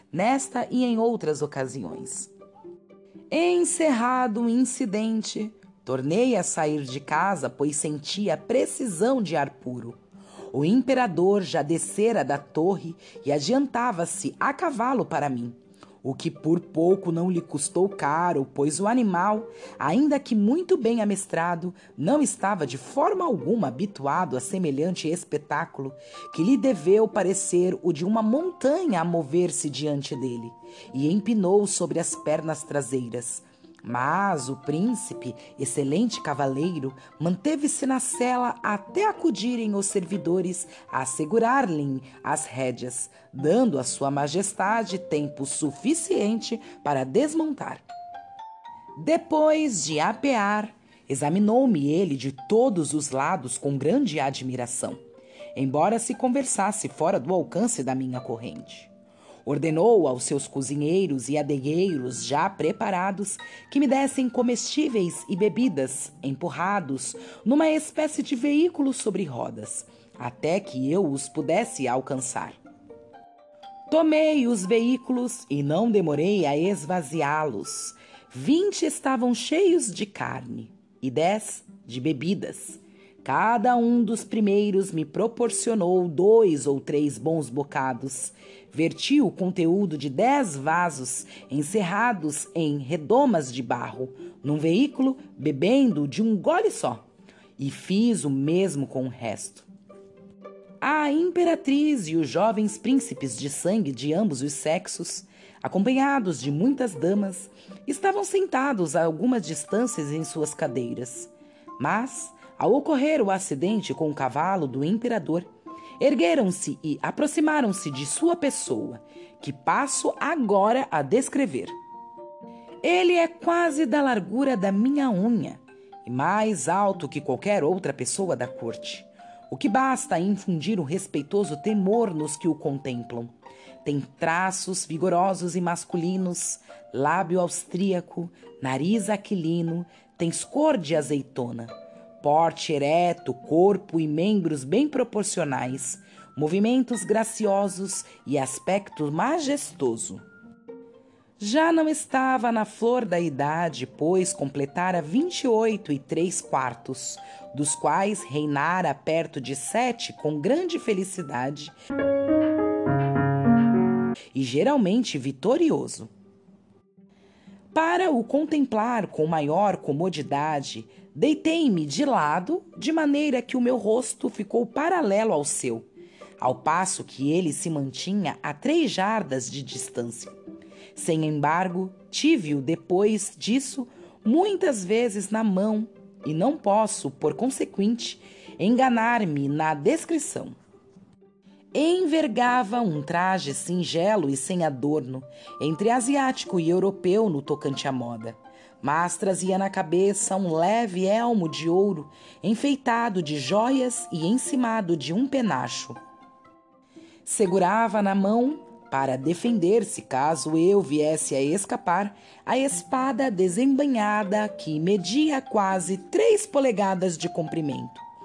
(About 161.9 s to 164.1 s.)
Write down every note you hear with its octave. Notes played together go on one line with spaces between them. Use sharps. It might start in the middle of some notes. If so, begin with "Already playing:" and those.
Already playing: C#4
C#5
D#4
G#4
C#3
C#3
A#3
F#3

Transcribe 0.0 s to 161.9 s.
nesta e em outras ocasiões. Encerrado o incidente, tornei a sair de casa, pois sentia precisão de ar puro. O imperador já descera da torre e adiantava-se a cavalo para mim, o que por pouco não lhe custou caro, pois o animal, ainda que muito bem amestrado, não estava de forma alguma habituado a semelhante espetáculo, que lhe deveu parecer o de uma montanha a mover-se diante dele, e empinou sobre as pernas traseiras mas o príncipe, excelente cavaleiro, manteve-se na cela até acudirem os servidores a assegurar-lhe as rédeas, dando a sua majestade tempo suficiente para desmontar. Depois de apear, examinou-me ele de todos os lados com grande admiração, embora se conversasse fora do alcance da minha corrente. Ordenou aos seus cozinheiros e adegueiros já preparados que me dessem comestíveis e bebidas empurrados numa espécie de veículo sobre rodas, até que eu os pudesse alcançar. Tomei os veículos e não demorei a esvaziá-los. Vinte estavam cheios de carne e dez de bebidas. Cada um dos primeiros me proporcionou dois ou três bons bocados. Verti o conteúdo de dez vasos encerrados em redomas de barro num veículo, bebendo de um gole só. E fiz o mesmo com o resto. A imperatriz e os jovens príncipes de sangue de ambos os sexos, acompanhados de muitas damas, estavam sentados a algumas distâncias em suas cadeiras. Mas ao ocorrer o acidente com o cavalo do imperador, ergueram-se e aproximaram-se de sua pessoa, que passo agora a descrever. Ele é quase da largura da minha unha e mais alto que qualquer outra pessoa da corte. o que basta infundir um respeitoso temor nos que o contemplam. Tem traços vigorosos e masculinos, lábio austríaco, nariz aquilino, tens cor de azeitona, porte ereto, corpo e membros bem proporcionais, movimentos graciosos e aspecto majestoso. Já não estava na flor da idade, pois completara vinte e oito e três quartos, dos quais reinara perto de sete com grande felicidade